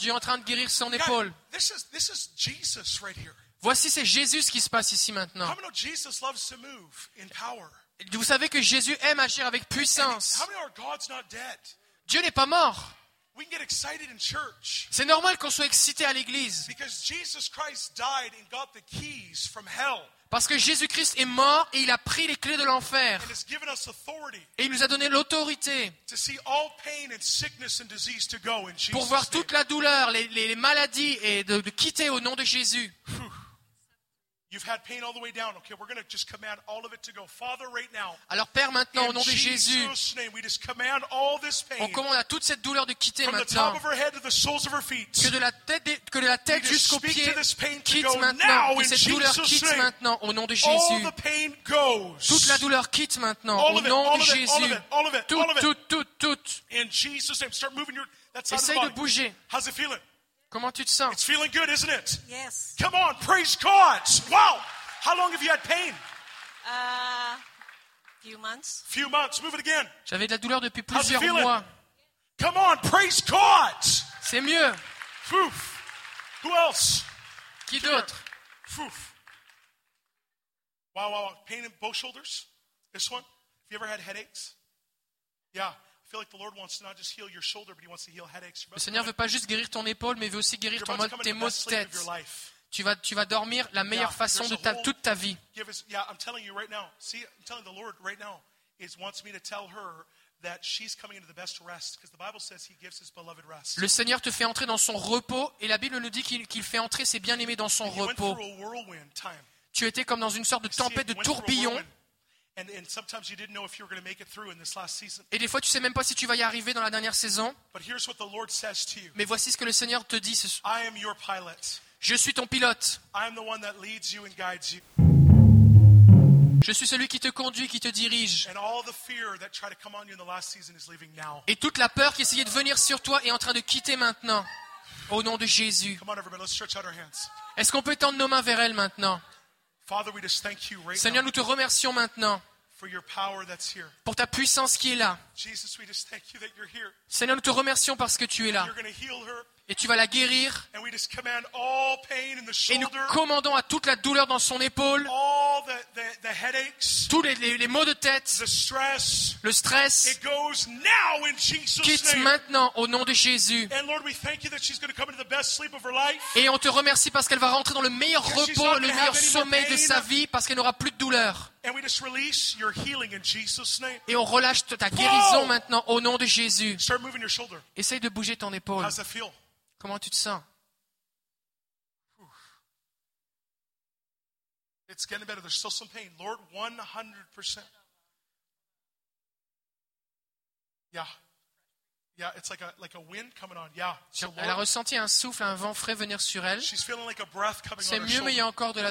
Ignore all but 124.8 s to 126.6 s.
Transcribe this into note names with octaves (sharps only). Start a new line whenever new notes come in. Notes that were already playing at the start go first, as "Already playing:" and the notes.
E2 C#3 E3
D2 G#2 G3 A3
G#2
C#3 F#3 G3
C#3